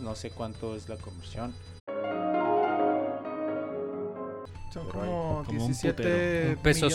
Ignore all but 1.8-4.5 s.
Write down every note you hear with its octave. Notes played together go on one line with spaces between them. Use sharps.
G#2 C#4 C#5
F5
F#3 D#4 D#5
G#1 F4 F5
A#5
G#4 G#5
G#2 F#4 F#5
F5
D#4 D#5
G#1 C#4 C#5
G#1
G#1 D#4 D#5
G#1 C#4 C#5
F#2 G#4
F#2 G#4
G#1 C4 C5